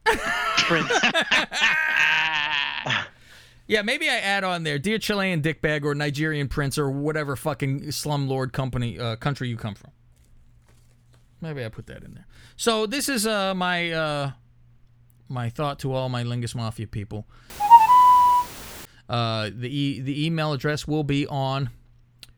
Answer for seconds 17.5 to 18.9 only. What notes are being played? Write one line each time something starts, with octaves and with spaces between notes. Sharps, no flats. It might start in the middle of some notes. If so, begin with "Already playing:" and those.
G#5
A#5
A5
B5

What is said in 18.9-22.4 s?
Uh, the e- the email address will be on